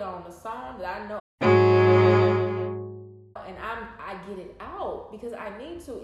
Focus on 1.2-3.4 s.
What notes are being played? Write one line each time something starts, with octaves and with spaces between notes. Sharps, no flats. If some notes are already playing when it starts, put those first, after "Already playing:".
G#2 F#3 G#3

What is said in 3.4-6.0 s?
and I'm I get it out because I need to.